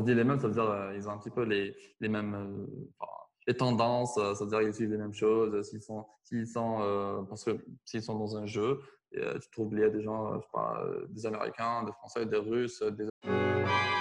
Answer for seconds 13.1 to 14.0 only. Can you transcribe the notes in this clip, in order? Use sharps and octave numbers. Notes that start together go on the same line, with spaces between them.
G2 B2 F#3 G#4
G#5 B5 C6 D6 G6